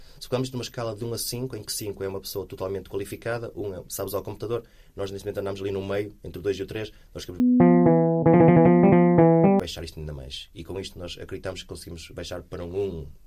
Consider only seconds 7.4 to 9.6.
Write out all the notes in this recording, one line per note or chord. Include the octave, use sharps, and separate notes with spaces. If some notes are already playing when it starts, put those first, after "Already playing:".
Already playing: B3
F3
E3
E3
F3
E3
F3
E3
F3
G3
F3
E3
G3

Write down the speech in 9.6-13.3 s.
baixar isto ainda mais. E com isto nós acreditamos que conseguimos baixar para um